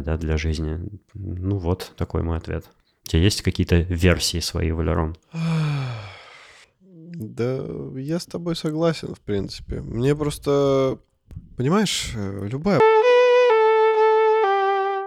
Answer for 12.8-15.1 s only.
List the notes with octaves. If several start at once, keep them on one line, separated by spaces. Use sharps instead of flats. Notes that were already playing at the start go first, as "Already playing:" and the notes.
Already playing: A4
B4
A4
A4
G4